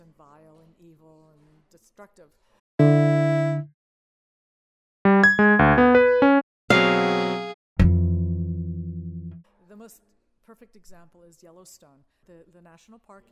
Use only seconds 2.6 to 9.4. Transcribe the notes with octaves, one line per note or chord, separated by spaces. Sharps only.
D3 E4
G3
G#6
G#3
D2
B3
B4
C#4
B2 F#3 C4 G#4 F5
F2 E3